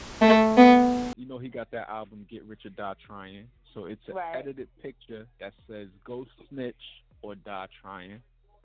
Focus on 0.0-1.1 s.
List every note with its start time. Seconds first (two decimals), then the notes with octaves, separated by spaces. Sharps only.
0.22 A3
0.57 B3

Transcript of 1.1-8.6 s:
You know, he got that album Get Rich or Die Trying. So it's an Right. edited picture that says Go Snitch or Die Trying.